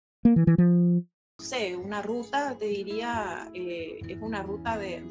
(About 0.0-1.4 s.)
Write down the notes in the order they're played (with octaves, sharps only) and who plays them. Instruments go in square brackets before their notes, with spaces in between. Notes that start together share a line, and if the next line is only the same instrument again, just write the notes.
[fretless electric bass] A#3
E3
E3
F3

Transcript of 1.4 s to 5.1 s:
sé, una ruta, te diría, eh, es una ruta de,